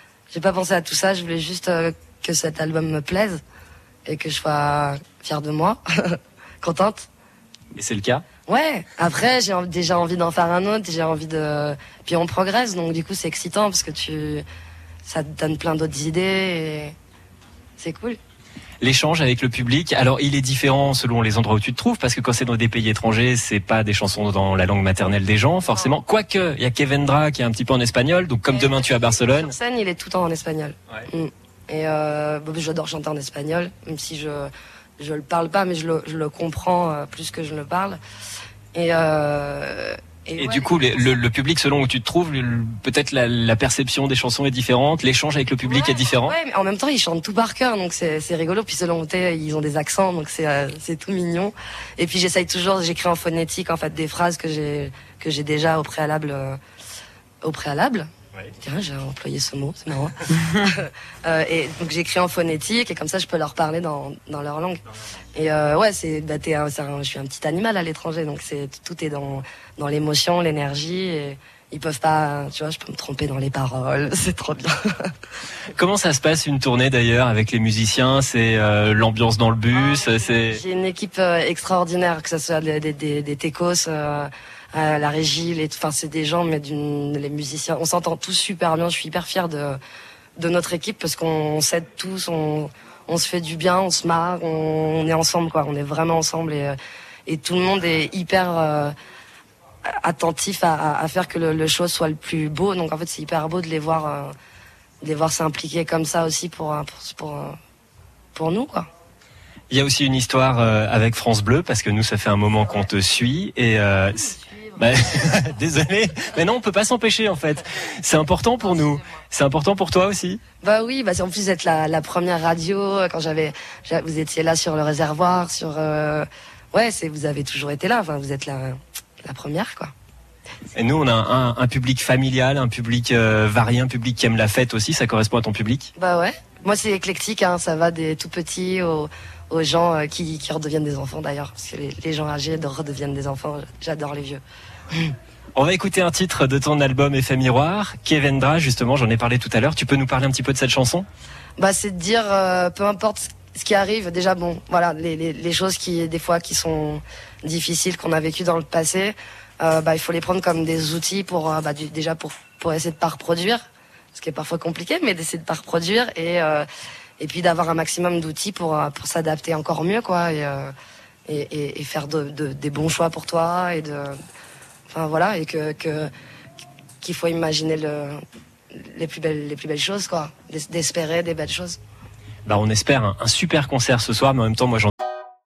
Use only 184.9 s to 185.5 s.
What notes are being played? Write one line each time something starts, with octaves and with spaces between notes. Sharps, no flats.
F#4 B4 D#5 G5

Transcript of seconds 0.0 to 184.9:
j'ai pas pensé à tout ça. Je voulais juste euh, que cet album me plaise et que je sois fière de moi, contente. Et c'est le cas? Ouais. Après, j'ai déjà envie d'en faire un autre. J'ai envie de, puis on progresse. Donc du coup, c'est excitant parce que tu, ça te donne plein d'autres idées et c'est cool. L'échange avec le public, alors il est différent selon les endroits où tu te trouves, parce que quand c'est dans des pays étrangers, c'est pas des chansons dans la langue maternelle des gens, forcément. Quoique, il y a Kevendra qui est un petit peu en espagnol, donc comme demain tu es à Barcelone. Sur scène, il est tout le temps en espagnol. Mm. Et euh, j'adore chanter en espagnol, même si je je le parle pas, mais je le, je le comprends euh, plus que je le parle. Et, euh, Et ouais, du coup, le, le public, selon où tu te trouves, peut-être la, la perception des chansons est différente, l'échange avec le public est différent. Ouais, mais en même temps, ils chantent tout par cœur, donc c'est rigolo. Puis selon où t'es, ils ont des accents, donc c'est euh, c'est tout mignon. Et puis j'essaye toujours, j'écris en phonétique en fait des phrases que j'ai que j'ai déjà au préalable euh, au préalable. Tiens, j'ai employé ce mot, c'est marrant. Euh, et donc j'écris en phonétique et comme ça je peux leur parler dans, dans leur langue. Et euh, ouais, c'est bah, un- un- je suis un petit animal à l'étranger, donc c'est tout est dans dans l'émotion, l'énergie. Et ils peuvent pas, tu vois, je peux me tromper dans les paroles, c'est trop bien. Comment ça se passe une tournée d'ailleurs avec les musiciens? C'est euh, l'ambiance dans le bus, c'est J'ai une équipe euh, extraordinaire, que ce soit des, des, des, des techos, euh, à la régie, les, enfin c'est des gens, mais d'une, les musiciens, on s'entend tous super bien. Je suis hyper fière de de notre équipe parce qu'on s'aide tous, on on se fait du bien, on se marre, on, on est ensemble quoi, on est vraiment ensemble et et tout le monde est hyper euh, attentif à, à, à faire que le, le show soit le plus beau. Donc en fait c'est hyper beau de les voir euh, de les voir s'impliquer comme ça aussi pour euh, pour pour, euh, pour nous quoi. Il y a aussi une histoire avec France Bleu parce que nous ça fait un moment qu'on te suit et euh, bah, désolé, mais non on peut pas s'empêcher en fait. C'est important pour nous. C'est important pour toi aussi. Bah oui, bah en plus d'être la, la première radio quand j'avais, j'a- vous étiez là sur le réservoir, sur, euh, ouais, c'est vous avez toujours été là. Enfin, vous êtes la, la première quoi. Et nous on a un, un public familial, un public euh, varié, un public qui aime la fête aussi. Ça correspond à ton public? Bah ouais. Moi c'est éclectique, hein, ça va des tout petits aux, aux gens euh, qui, qui redeviennent des enfants d'ailleurs, parce que les, les gens âgés de- redeviennent des enfants. J'adore les vieux. On va écouter un titre de ton album Effet Miroir. Kevendra, justement, j'en ai parlé tout à l'heure. Tu peux nous parler un petit peu de cette chanson? Bah, c'est de dire, euh, peu importe ce qui arrive, déjà bon, voilà, les, les, les choses qui des fois qui sont difficiles qu'on a vécues dans le passé, euh, bah, il faut les prendre comme des outils pour euh, bah, déjà pour pour essayer de pas reproduire, ce qui est parfois compliqué, mais d'essayer de pas reproduire et euh, et puis d'avoir un maximum d'outils pour pour s'adapter encore mieux quoi et et, faire de, de- des bons choix pour toi et de enfin voilà et que qu'il faut imaginer le les plus belles les plus belles choses quoi d'es- d'espérer des belles choses Bah, on espère un, un super concert ce soir, mais en même temps, moi, j'en